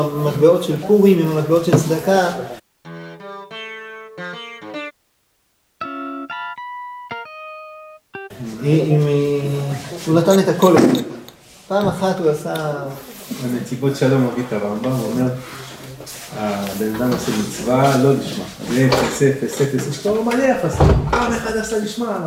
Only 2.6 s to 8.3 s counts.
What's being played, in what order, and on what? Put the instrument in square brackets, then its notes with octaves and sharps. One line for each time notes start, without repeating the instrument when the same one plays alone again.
[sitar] E2
G3
A3
F3
A#3
G#2
D4
[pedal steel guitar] C#4 F4 E5
F5 A5 B5
B5
A#4 F5
D#5
G4